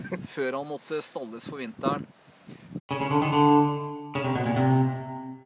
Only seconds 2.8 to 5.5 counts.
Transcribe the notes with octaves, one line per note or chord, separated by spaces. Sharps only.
C#3
C#3
D3
D#3
D3
C#3
C3
B2
A#2
C3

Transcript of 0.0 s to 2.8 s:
før han måtte stalles for vinteren.